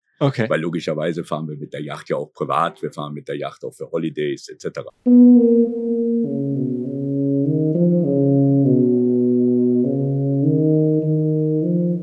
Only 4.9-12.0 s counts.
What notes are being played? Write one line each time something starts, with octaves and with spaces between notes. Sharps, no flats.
B3
A#3
A#3
C#3
B2
C#3
D#3
F3
C#3
B2
C#3
D#3
D#3
F3